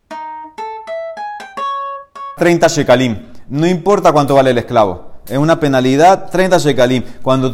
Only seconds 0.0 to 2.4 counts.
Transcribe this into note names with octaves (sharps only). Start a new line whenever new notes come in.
D#4
A4
E5
G#5
G5
C#5
C#5